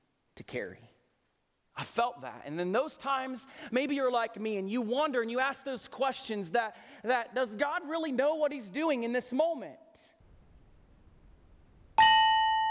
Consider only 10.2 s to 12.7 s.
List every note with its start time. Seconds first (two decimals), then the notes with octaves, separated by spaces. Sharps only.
11.98 A5 A#6 F#7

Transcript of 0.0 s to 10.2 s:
to carry. I felt that. And in those times, maybe you're like me and you wonder and you ask those questions that, that does God really know what He's doing in this moment?